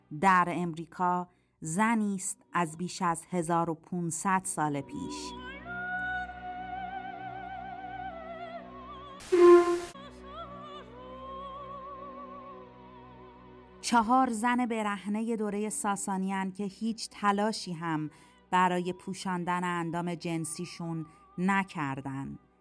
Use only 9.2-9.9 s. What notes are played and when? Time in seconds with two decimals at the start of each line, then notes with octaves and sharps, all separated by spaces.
9.32 F#4
9.36 F4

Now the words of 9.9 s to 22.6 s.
چهار زن برهنه دوره ساسانیان که هیچ تلاشی هم برای پوشاندن اندام جنسیشون نکردن